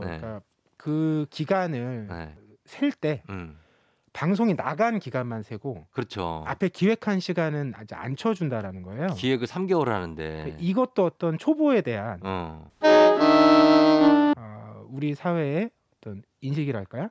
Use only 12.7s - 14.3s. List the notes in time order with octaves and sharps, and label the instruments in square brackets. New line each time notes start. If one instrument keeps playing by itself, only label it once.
[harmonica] F#3 D#4 [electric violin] G#4
[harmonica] D#3 [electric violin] D4 E5
[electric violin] D4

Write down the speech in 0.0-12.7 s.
네. 그러니까 그 기간을 네. 셀때 음. 방송이 나간 기간만 세고 그렇죠. 앞에 기획한 시간은 아직 안 쳐준다라는 거예요. 기획을 3개월 하는데. 이것도 어떤 초보에 대한 어.